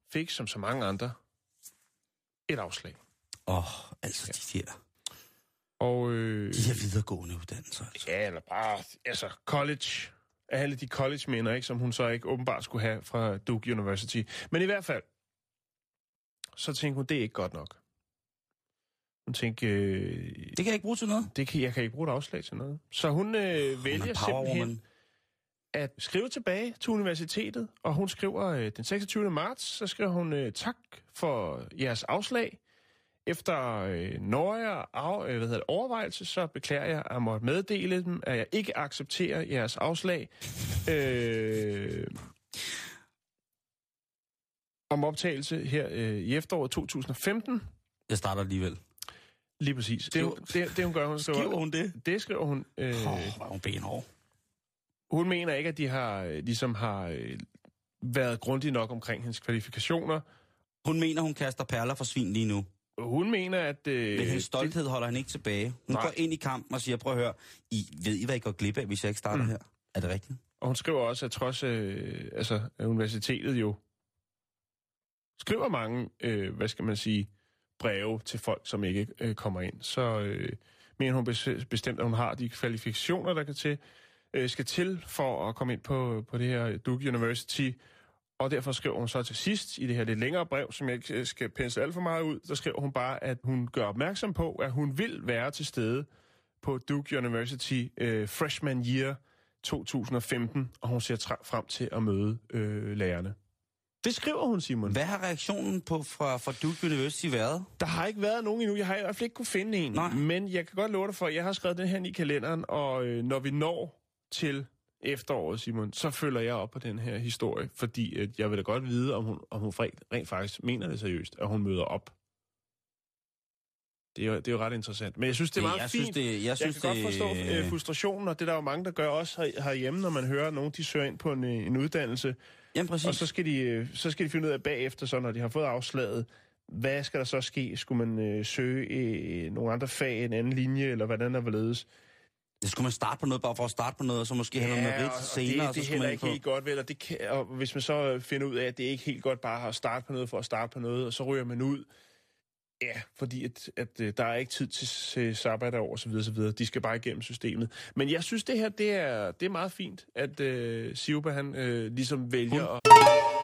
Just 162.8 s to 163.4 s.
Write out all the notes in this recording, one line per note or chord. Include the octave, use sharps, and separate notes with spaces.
A4
A#5
A4
G#5
D5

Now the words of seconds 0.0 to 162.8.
fik, som så mange andre, et afslag. Åh, oh, altså de der, Og øh, de her videregående uddannelser. Altså. ja, eller bare, altså college. Alle de college-minder, ikke, som hun så ikke åbenbart skulle have fra Duke University. Men i hvert fald, så tænkte hun, det er ikke godt nok. Hun tænkte, øh, Det kan jeg ikke bruge til noget. det kan, jeg kan ikke bruge et afslag til noget. Så hun øh, vælger er powerwoman. simpelthen at skrive tilbage til universitetet, og hun skriver øh, den 26. marts, så skriver hun øh, tak for jeres afslag. Efter øh, nøje af, øh, hvad hedder det, overvejelse, så beklager jeg at måtte meddele dem, at jeg ikke accepterer jeres afslag. Øh, om optagelse her øh, i efteråret 2015. Jeg starter alligevel. Lige præcis. Det, det, det hun gør, hun skriver... Skriver hun det? Det skriver hun. Øh, oh, er hun benhård. hun mener ikke, at de har, øh, ligesom har øh, været grundige nok omkring hendes kvalifikationer. Hun mener, hun kaster perler for svin lige nu. Hun mener, at... Øh, Men hendes stolthed holder han ikke tilbage. Hun Nej. går ind i kampen og siger, prøv at høre, I, ved I, hvad I går glip af, hvis jeg ikke starter mm. her? Er det rigtigt? Og hun skriver også, at trods øh, altså, universitetet jo skriver mange, øh, hvad skal man sige, breve til folk, som ikke øh, kommer ind, så øh, mener hun bestemt, at hun har de kvalifikationer, der kan til, øh, skal til for at komme ind på, på det her Duke University. Og derfor skriver hun så til sidst i det her lidt længere brev, som jeg ikke øh, skal pensle alt for meget ud, der skriver hun bare, at hun gør opmærksom på, at hun vil være til stede på Duke University øh, Freshman Year 2015, og hun ser frem til at møde øh, lærerne. Det skriver hun, Simon. Hvad har reaktionen på fra, fra Duke University været? Der har ikke været nogen endnu. Jeg har i hvert fald ikke kunne finde en. Nej. Men jeg kan godt love dig for, at jeg har skrevet den her i kalenderen, og øh, når vi når til efteråret, Simon, så følger jeg op på den her historie, fordi at jeg vil da godt vide, om hun, om hun rent, rent faktisk mener det seriøst, at hun møder op. Det er, jo, det er jo ret interessant. Men jeg synes, det er meget jeg fint. synes, det- jeg synes, kan godt det- forstå øh, frustrationen, og det er der jo mange, der gør også her, herhjemme, når man hører, at nogen de søger ind på en, øh, en uddannelse, Jamen præcis. og så skal, de, øh, så skal de finde ud af bagefter, så når de har fået afslaget, hvad skal der så ske? Skulle man øh, søge øh, nogle andre fag, en anden linje, eller hvordan der hvorledes? Det skulle man starte på noget, bare for at starte på noget, og så måske have noget merit senere. det, det er heller man ikke på- helt godt, vel? Og, det kan, og hvis man så finder ud af, at det ikke helt godt bare at starte på noget for at starte på noget, og så ryger man ud, ja, fordi at, at, øh, der er ikke tid til, til sabbatår og så videre, så videre. De skal bare igennem systemet. Men jeg synes, det her, det er, det er meget fint, at øh, Siuba, han øh, ligesom vælger Hun?